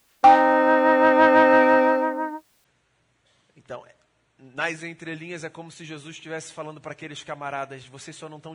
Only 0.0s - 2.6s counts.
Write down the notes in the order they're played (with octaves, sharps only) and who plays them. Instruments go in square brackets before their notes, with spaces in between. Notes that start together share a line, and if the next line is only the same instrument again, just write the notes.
[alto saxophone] C4 [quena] D#4 [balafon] G5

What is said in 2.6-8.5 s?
Então, nas entrelinhas é como se Jesus estivesse falando para aqueles camaradas: vocês só não estão